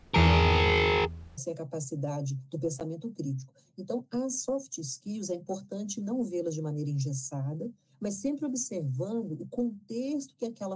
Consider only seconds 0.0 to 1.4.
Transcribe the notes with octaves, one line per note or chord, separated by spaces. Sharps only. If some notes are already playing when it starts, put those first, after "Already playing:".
E2 E3 G#4 A#4 F6